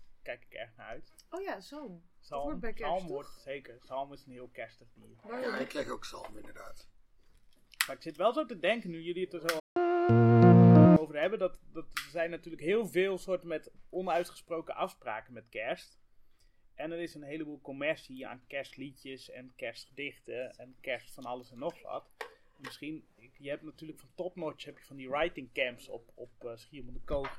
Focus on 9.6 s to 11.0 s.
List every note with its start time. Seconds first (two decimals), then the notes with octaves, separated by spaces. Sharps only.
9.76 F4
10.09 A#2
10.42 F3
10.75 D#4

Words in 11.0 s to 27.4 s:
over hebben, dat, dat er zijn natuurlijk heel veel soorten met onuitgesproken afspraken met kerst. En er is een heleboel commercie aan kerstliedjes en kerstgedichten en kerst van alles en nog wat. En misschien, je hebt natuurlijk van Topnotch heb je van die writing camps op, op uh, Schiermonnikoog